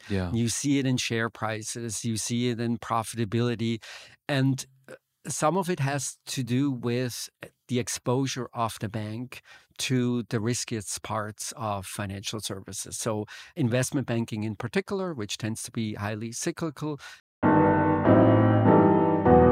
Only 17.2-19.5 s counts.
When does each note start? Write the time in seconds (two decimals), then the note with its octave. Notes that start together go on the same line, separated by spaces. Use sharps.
17.43 G1 G2 D#3
18.04 A1 A2 F#3 C4 D#4
18.65 G2 E3 G3 D#4 A4
19.25 E2 B2 F#3 B3 F#4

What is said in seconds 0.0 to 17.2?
Yeah. You see it in share prices, you see it in profitability, and uh, some of it has to do with the exposure of the bank to the riskiest parts of financial services. So, investment banking in particular, which tends to be highly cyclical,